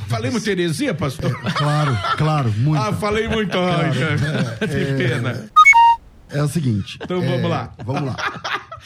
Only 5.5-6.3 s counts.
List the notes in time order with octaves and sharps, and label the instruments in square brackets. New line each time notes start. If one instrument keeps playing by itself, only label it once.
[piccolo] D#6
C#7
A#5